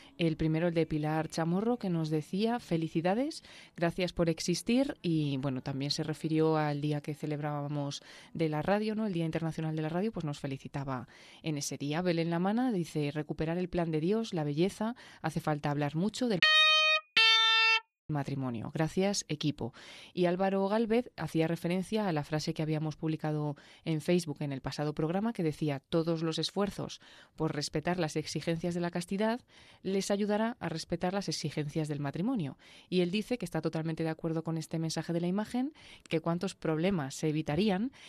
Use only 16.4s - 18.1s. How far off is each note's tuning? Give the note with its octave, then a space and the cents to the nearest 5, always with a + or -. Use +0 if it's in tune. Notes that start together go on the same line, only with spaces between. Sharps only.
D#5 +0
A4 +30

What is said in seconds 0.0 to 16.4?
El primero, el de Pilar Chamorro, que nos decía felicidades, gracias por existir y bueno, también se refirió al día que celebrábamos de la radio, ¿no? El Día Internacional de la Radio, pues nos felicitaba en ese día. Belén Lamana dice, recuperar el plan de Dios, la belleza, hace falta hablar mucho del